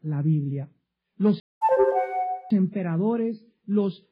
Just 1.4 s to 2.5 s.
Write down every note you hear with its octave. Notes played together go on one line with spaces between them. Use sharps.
A5
C5
G4
C5
F#5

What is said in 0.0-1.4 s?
la Biblia. los